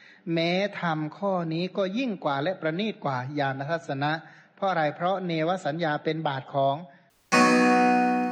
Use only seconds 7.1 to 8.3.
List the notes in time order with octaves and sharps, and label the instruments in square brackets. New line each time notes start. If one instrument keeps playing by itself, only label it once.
[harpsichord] F#3 B3 D#4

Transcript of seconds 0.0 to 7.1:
แม้ทำข้อนี้ก็ยิ่งกว่าและประณีตกว่าญาณทัศนะเพราะอะไรเพราะเนวสัญญาเป็นบาทของ